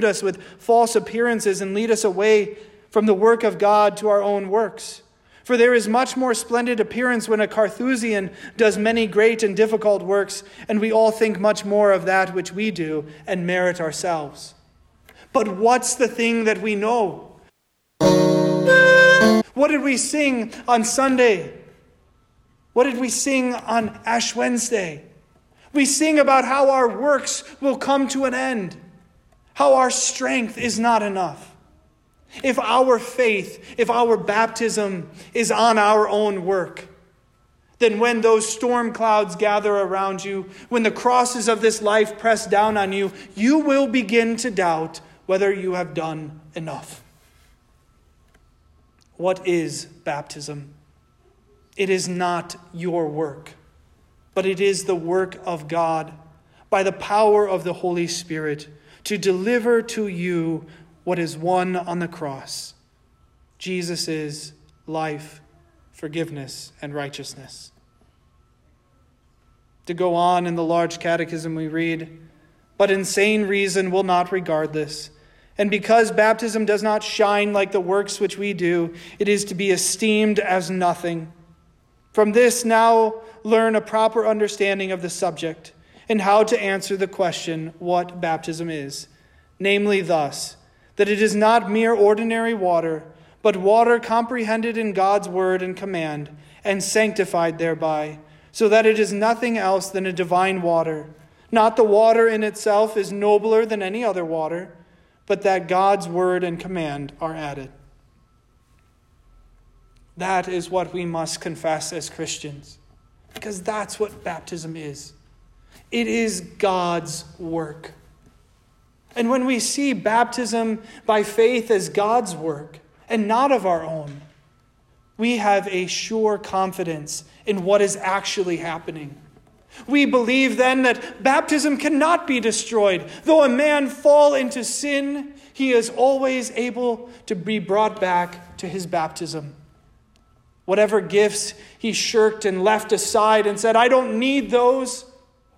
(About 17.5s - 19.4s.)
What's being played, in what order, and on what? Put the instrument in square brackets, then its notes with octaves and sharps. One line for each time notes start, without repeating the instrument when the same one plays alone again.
[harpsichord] D#3 F#3 D#4
[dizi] C5
[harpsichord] A3 F4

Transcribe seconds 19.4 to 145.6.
What did we sing on Sunday? What did we sing on Ash Wednesday? We sing about how our works will come to an end, how our strength is not enough. If our faith, if our baptism is on our own work, then when those storm clouds gather around you, when the crosses of this life press down on you, you will begin to doubt whether you have done enough. What is baptism? It is not your work, but it is the work of God by the power of the Holy Spirit to deliver to you what is won on the cross. Jesus life, forgiveness, and righteousness. To go on in the large catechism, we read, But insane reason will not regard this. And because baptism does not shine like the works which we do, it is to be esteemed as nothing. From this, now learn a proper understanding of the subject and how to answer the question what baptism is. Namely, thus that it is not mere ordinary water, but water comprehended in God's word and command, and sanctified thereby, so that it is nothing else than a divine water. Not the water in itself is nobler than any other water, but that God's word and command are added. That is what we must confess as Christians, because that's what baptism is. It is God's work. And when we see baptism by faith as God's work and not of our own, we have a sure confidence in what is actually happening. We believe then that baptism cannot be destroyed. Though a man fall into sin, he is always able to be brought back to his baptism. Whatever gifts he shirked and left aside and said, I don't need those,